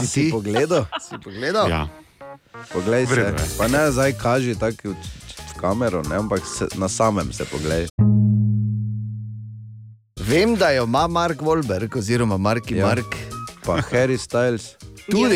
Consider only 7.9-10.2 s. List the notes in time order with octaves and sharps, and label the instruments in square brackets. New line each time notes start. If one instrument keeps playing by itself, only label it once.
[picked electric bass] A2 G#3